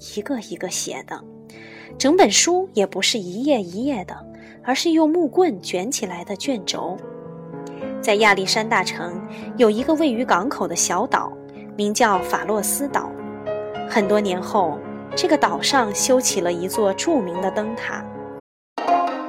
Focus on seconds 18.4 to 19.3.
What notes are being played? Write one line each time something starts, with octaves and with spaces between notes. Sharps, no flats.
D#4 G4
C#4 F4
C4 D#4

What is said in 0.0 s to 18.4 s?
一个一个写的，整本书也不是一页一页的。而是用木棍卷起来的卷轴。在亚历山大城有一个位于港口的小岛，名叫法洛斯岛。很多年后，这个岛上修起了一座著名的灯塔，